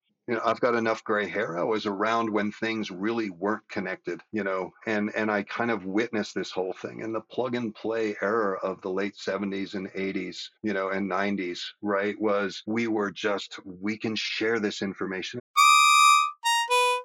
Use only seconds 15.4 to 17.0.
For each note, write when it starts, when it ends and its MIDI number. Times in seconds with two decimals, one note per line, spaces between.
15.58 16.26 86
15.58 16.26 87
16.45 16.62 82
16.70 16.96 71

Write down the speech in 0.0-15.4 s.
you know, I've got enough gray hair. I was around when things really weren't connected, you know, and, and I kind of witnessed this whole thing and the plug and play era of the late 70s and 80s, you know, and 90s, right? Was we were just, we can share this information.